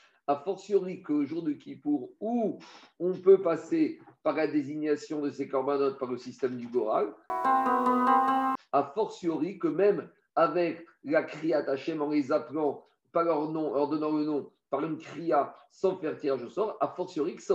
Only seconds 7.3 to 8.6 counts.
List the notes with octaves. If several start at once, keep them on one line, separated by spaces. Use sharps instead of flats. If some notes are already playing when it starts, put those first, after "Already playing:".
Already playing: E4 F#4
C4
B3
B3
C4
C4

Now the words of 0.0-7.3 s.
A fortiori qu'au jour de Kippour, où on peut passer par la désignation de ces corbanotes par le système du Goral,